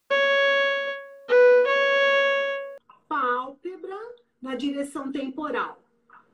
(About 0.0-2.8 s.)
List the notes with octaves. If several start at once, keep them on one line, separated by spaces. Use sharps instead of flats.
C#5
B4
C#5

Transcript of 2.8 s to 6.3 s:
Pálpebra na direção temporal.